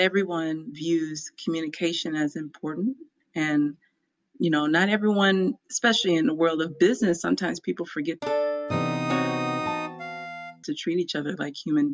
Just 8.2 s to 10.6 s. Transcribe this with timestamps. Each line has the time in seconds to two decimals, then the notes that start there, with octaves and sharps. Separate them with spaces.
8.22 D4 A4
8.70 C3 E3 B3 D#4 D#6
9.10 C4 F#4 C#5
9.66 A5
10.00 F5